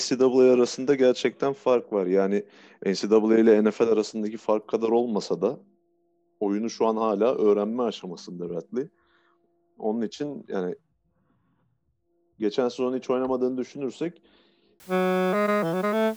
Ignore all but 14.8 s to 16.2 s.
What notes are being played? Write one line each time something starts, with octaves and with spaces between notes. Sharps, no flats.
F#3
G#3
G#3
E3
F#3
G#3
A3